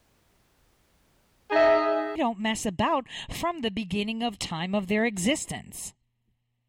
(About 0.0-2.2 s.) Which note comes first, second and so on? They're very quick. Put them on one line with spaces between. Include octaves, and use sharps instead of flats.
G#4 D#4 E5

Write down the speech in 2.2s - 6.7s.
don't mess about from the beginning of time of their existence.